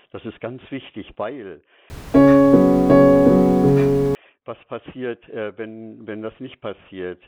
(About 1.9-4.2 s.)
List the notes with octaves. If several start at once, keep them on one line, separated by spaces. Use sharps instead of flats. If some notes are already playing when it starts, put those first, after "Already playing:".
C#3 C#4 C#5
F#3 B3
C#3 C#4 C#5
F#3 B3
C#3